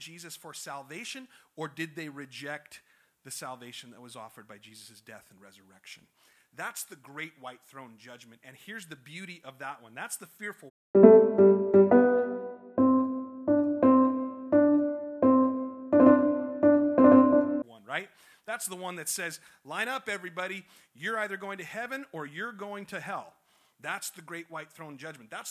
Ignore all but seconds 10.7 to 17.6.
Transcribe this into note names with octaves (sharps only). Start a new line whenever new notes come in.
G3
A3
G3
G3
B3
C4
D4
C4
D4
C4
D4
C4
D4
D4
C4
D4
C4
D4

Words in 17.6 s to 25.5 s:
one, right? That's the one that says, line up, everybody. You're either going to heaven or you're going to hell. That's the great white throne judgment. That's